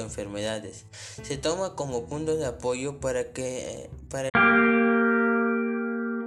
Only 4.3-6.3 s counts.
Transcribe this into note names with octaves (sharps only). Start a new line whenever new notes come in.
A#3 G4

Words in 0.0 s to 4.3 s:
enfermedades. Se toma como punto de apoyo para, que, para